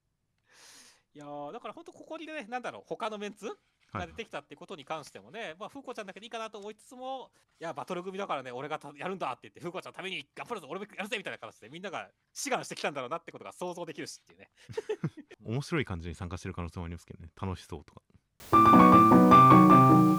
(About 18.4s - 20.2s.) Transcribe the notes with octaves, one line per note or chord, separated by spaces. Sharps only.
A2 D6
D6
F#3 B3 D#4
C#6
A2 D6
F#3 B3 D#4
C3 D6
D#3 F#3 C#6
C3 D6
D#3 F#3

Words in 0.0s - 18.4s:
いやーだから本当ここにねなんだろう他のメンツはいが出てきたってことに関してもね、まあ、風子ちゃんだけでいいかなと思いつつも、いや、バトル組だからね、俺がたやるんだって言って、風子ちゃんのために頑張るぞ、俺もやるぜみたいな形で、みんなが志願してきたんだろうなってことが想像できるしっていうね。面白い感じに参加してる可能性もありますけどね楽しそうとか